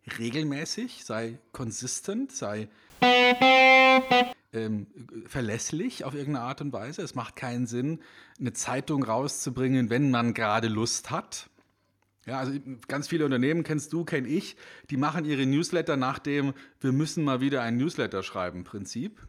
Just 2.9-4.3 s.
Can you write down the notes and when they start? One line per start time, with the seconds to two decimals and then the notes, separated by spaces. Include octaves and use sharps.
3.03 B3
3.42 C4
4.11 B3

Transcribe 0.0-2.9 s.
regelmäßig, sei konsistent, sei